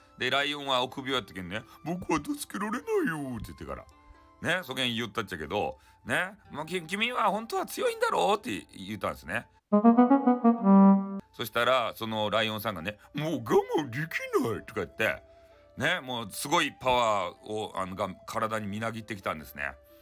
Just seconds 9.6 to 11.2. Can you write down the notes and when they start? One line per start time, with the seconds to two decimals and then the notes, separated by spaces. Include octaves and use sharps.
9.73 G#3
9.84 A#3
9.98 B3
10.10 C#4
10.26 B3
10.44 A#3
10.61 G3